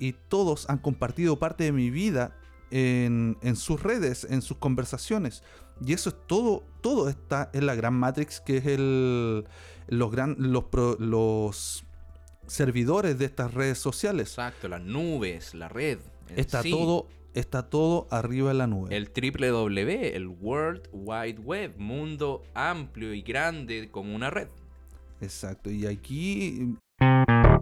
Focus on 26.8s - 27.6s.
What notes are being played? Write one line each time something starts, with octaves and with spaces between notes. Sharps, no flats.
C3
A#2
D1